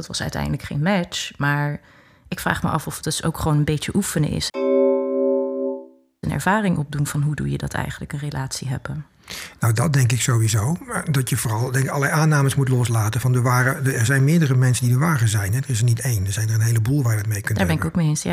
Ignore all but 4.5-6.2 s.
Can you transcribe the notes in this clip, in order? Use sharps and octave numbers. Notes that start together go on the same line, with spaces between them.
C4 E4 G4 C#5 D#5 A5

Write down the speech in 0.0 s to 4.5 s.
Het was uiteindelijk geen match. Maar ik vraag me af of het dus ook gewoon een beetje oefenen is.